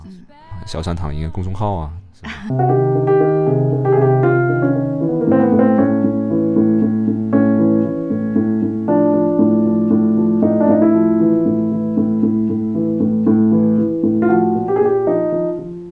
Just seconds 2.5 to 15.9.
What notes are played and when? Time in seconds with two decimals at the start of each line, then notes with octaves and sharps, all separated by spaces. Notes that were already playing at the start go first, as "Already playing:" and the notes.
Already playing: C3
2.59 F#4
2.69 D#3 G4
2.95 D#3
3.07 G4
3.20 D#3
3.46 C3 G#4
3.72 D#3
3.85 G4
3.92 G#4
3.97 C3 G4
4.23 C3 F4
4.49 D#3
4.62 C#4
4.75 D#3
5.01 E3
5.09 B3
5.21 A#3
5.27 A2 C4
5.39 B3
5.52 A2
5.59 C4
5.78 A2 C#4
6.04 A2
6.30 E3
6.56 A2
6.82 A2
7.07 A2
7.33 A2 C#4
7.59 E3
7.85 E3
8.10 A2
8.36 A2
8.62 A2
8.88 F3 D4
9.14 F3
9.39 A2
9.66 F3
9.90 A2
10.17 F3
10.42 A2 D#4
10.60 D4
10.68 A2 D#4
10.82 E4
10.94 F3
11.20 E3
11.46 A2
11.71 E3
11.97 A2
12.23 A2
12.49 A2
12.75 E3
13.00 A2
13.27 A2
13.51 E3
13.78 E3
14.03 A2
14.22 F4
14.29 F3 F#4
14.55 A#2
14.68 G4
14.76 G#4
14.81 A#2 G4
15.07 F3 D#4
15.32 F3
15.59 F3